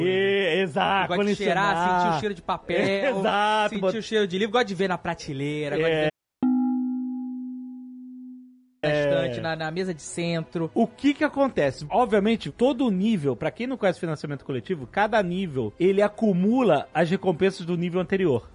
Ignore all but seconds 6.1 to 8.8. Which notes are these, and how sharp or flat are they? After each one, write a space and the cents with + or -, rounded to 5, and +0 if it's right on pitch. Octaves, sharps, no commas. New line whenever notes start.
B3 +40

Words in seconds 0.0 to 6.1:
E, exato, Gosta de cheirar, sentir o cheiro de papel, Exato, sentir bot- o cheiro de livro, gosta de ver na prateleira, gosta de ver